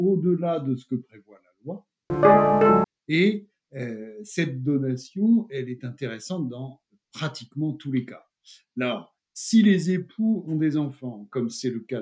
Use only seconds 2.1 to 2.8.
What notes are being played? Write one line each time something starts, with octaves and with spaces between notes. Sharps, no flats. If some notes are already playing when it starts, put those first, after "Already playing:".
Already playing: D3 F3
G#3 G#4 D5
A3
G#3
G#3 A4
F#3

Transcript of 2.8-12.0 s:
et euh, cette donation, elle est intéressante dans pratiquement tous les cas. Alors, si les époux ont des enfants, comme c'est le cas